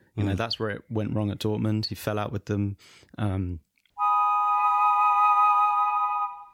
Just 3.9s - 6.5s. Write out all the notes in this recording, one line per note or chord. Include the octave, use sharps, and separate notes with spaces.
G#5 B5 D#6